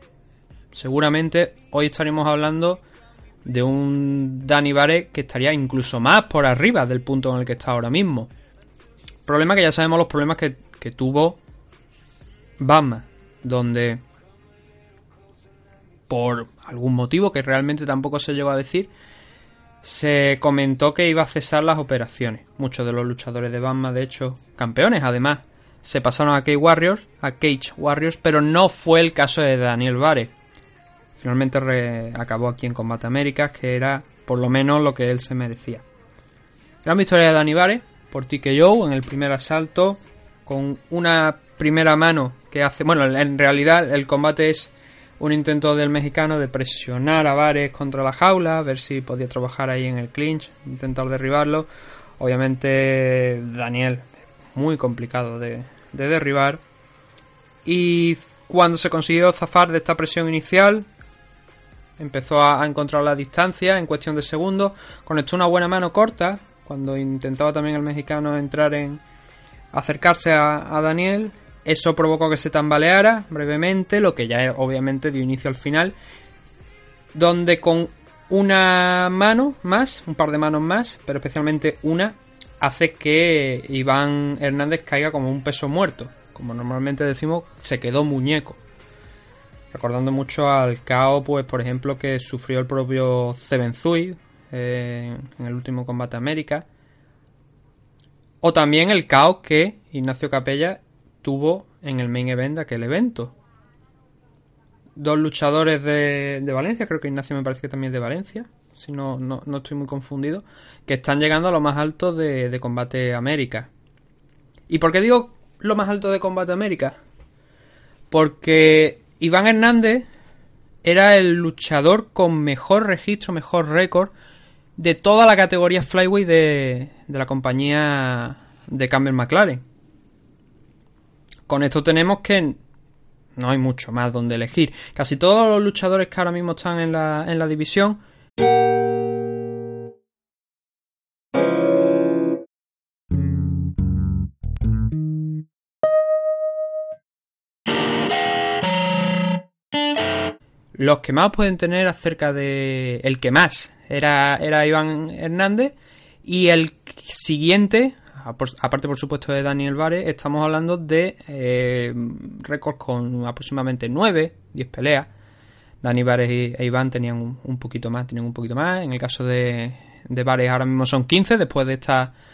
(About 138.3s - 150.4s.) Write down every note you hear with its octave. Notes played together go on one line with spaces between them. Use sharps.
A#2 G4 G#4 F#5
C#3 E3 F3 G#3 C#4
F2 C#3
C#2 F#2
D#1
A#1 A2
D#3
D#5
A#3 D4 D#4 F4 G4 A#4
G#4 F5 G5
F3 C#5 A#5
D4
D#4 A4 E5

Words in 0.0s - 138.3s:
seguramente hoy estaríamos hablando de un Dani Vare que estaría incluso más por arriba del punto en el que está ahora mismo. Problema que ya sabemos los problemas que, que tuvo Batman, donde por algún motivo que realmente tampoco se llegó a decir, se comentó que iba a cesar las operaciones. Muchos de los luchadores de Batman, de hecho, campeones además, se pasaron a Cage Warriors, a Cage Warriors, pero no fue el caso de Daniel Vare. Finalmente acabó aquí en Combate Américas, que era por lo menos lo que él se merecía. Gran victoria de Dani Vare por TKO en el primer asalto, con una primera mano que hace. Bueno, en realidad el combate es un intento del mexicano de presionar a Vares contra la jaula, ver si podía trabajar ahí en el clinch, intentar derribarlo. Obviamente Daniel, muy complicado de, derribar. Y cuando se consiguió zafar de esta presión inicial, empezó a, encontrar la distancia en cuestión de segundos, conectó una buena mano corta, cuando intentaba también el mexicano entrar en acercarse a Daniel eso provocó que se tambaleara brevemente, lo que ya obviamente dio inicio al final, donde con una mano más, un par de manos más, pero especialmente una, hace que Iván Hernández caiga como un peso muerto. Como normalmente decimos, se quedó muñeco. Recordando mucho al caos, pues, por ejemplo, que sufrió el propio Zebenzui eh, en el último combate América. O también el caos que Ignacio Capella tuvo en el main event de aquel evento. Dos luchadores de, Valencia, creo que Ignacio me parece que también es de Valencia, si no, no, estoy muy confundido, que están llegando a lo más alto de, de Combate América. ¿Y por qué digo lo más alto de Combate América? Porque Iván Hernández era el luchador con mejor registro, mejor récord de toda la categoría Flyway de, de la compañía de Campbell McLaren. Con esto tenemos que no hay mucho más donde elegir. Casi todos los luchadores que ahora mismo están en la, en la división,